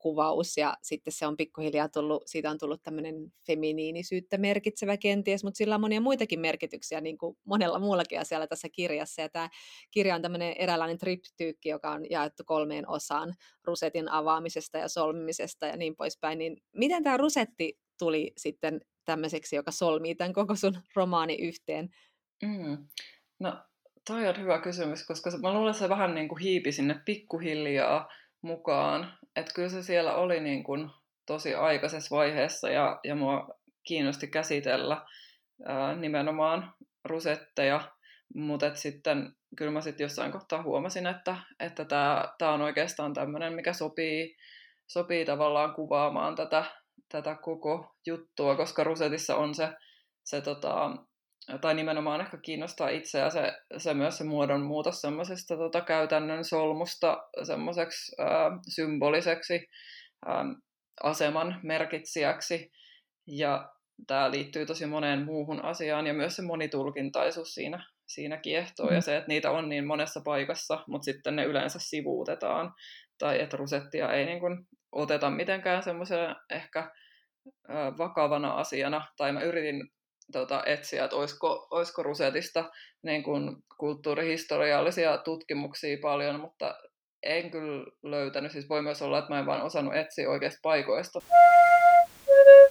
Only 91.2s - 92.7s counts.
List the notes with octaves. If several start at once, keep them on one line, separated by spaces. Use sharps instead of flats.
F5
C#5
C#5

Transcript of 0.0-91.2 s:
kuvaus, ja sitten se on pikkuhiljaa tullut, siitä on tullut tämmöinen feminiinisyyttä merkitsevä kenties, mutta sillä on monia muitakin merkityksiä, niin kuin monella muullakin asialla tässä kirjassa, ja tämä kirja on tämmöinen eräänlainen triptyykki, joka on jaettu kolmeen osaan rusetin avaamisesta ja solmimisesta ja niin poispäin, niin miten tämä rusetti tuli sitten tämmöiseksi, joka solmii tämän koko sun romaani yhteen? Mm. No, toi on hyvä kysymys, koska mä luulen, että se vähän niin kuin hiipi sinne pikkuhiljaa mukaan. Että kyllä se siellä oli niin kuin tosi aikaisessa vaiheessa ja, ja mua kiinnosti käsitellä ää, nimenomaan rusetteja, mutta sitten kyllä mä sitten jossain kohtaa huomasin, että että tämä on oikeastaan tämmöinen, mikä sopii, sopii tavallaan kuvaamaan tätä, tätä koko juttua, koska rusetissa on se, se tota, tai nimenomaan ehkä kiinnostaa itseä se, se myös se muodon muutos semmoisesta tota, käytännön solmusta semmoiseksi symboliseksi ää, aseman merkitsijäksi. Ja tämä liittyy tosi moneen muuhun asiaan ja myös se monitulkintaisuus siinä, siinä kiehtoo mm. ja se, että niitä on niin monessa paikassa, mutta sitten ne yleensä sivuutetaan tai että rusettia ei niin kuin oteta mitenkään semmoisena ehkä vakavana asiana, tai mä yritin tota, etsiä, että olisiko, olisiko Rusetista niin kuin kulttuurihistoriallisia tutkimuksia paljon, mutta en kyllä löytänyt. Siis voi myös olla, että mä en vaan osannut etsiä oikeasta paikoista,